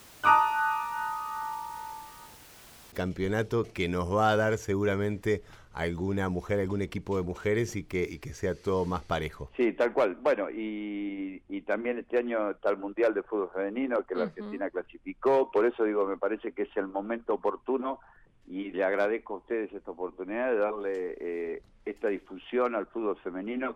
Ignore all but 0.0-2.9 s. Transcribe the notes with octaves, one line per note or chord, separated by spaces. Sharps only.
A5 A#5 D6 D#6 F#6